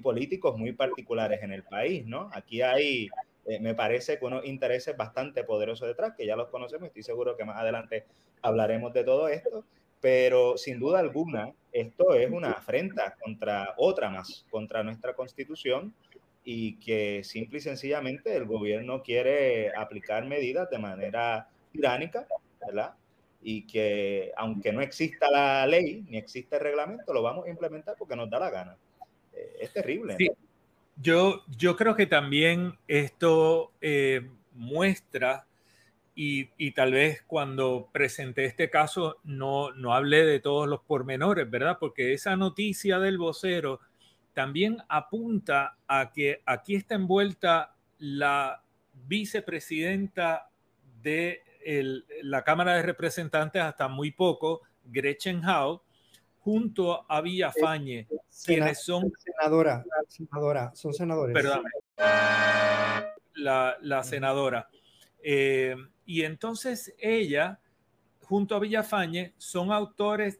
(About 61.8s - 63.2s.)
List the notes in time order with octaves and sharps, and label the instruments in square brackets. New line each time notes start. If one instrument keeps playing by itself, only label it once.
[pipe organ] A2 G#3 D4 [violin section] D#5 [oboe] G5